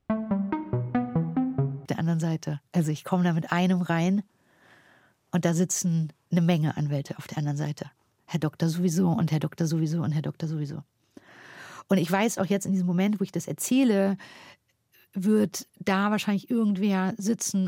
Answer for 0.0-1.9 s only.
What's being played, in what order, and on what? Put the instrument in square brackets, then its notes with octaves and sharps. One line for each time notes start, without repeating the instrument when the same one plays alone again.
[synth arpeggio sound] A3
G3
D#4
B2
B3
E3
C4
C#3